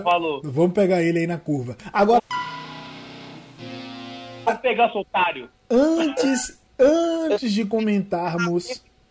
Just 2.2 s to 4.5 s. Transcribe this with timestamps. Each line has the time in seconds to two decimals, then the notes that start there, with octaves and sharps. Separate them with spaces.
2.31 B2 D#3 B5 F6
3.59 A#2 C4